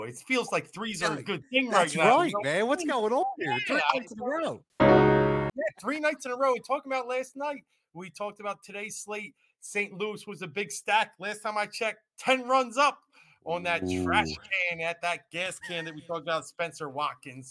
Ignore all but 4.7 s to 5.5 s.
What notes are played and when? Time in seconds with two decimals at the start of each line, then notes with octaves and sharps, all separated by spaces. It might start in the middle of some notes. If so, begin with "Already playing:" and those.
4.80 C#2 C#3 D#4
4.89 F#4
4.97 D#4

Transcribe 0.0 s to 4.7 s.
It feels like threes are a good thing right now. right, man. What's going on here? Yeah, three nights in a row.